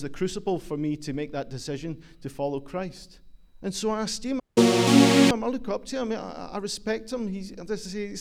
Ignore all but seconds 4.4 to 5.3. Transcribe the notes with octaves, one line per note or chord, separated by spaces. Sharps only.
A#2 F#3 A#3
C#4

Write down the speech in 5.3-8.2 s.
him, I look up to him, I, I respect him. He's, he's